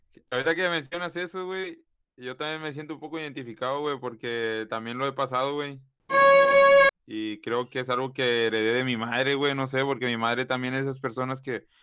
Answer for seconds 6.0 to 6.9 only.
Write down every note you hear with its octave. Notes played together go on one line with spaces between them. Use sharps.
C#5
C#5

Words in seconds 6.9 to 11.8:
Y creo que es algo que heredé de mi madre, güey, no sé, porque mi madre también es esas personas que